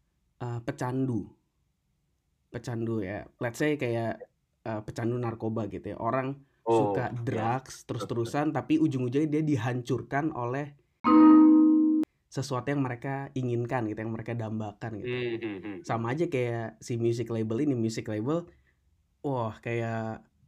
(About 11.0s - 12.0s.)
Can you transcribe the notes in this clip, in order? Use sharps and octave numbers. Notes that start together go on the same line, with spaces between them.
A#3 C4 D#4 B4